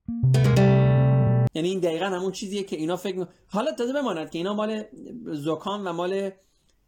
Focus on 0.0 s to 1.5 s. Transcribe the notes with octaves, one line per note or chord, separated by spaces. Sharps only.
A#3
C3
D2 A3 B3
G#3 A#3
C3 G3 A3
C3
D2
C3
F#3
B2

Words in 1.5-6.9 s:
یعنی این دقیقا همون چیزیه که اینا فکر حالا تازه بماند که اینا مال زکام و مال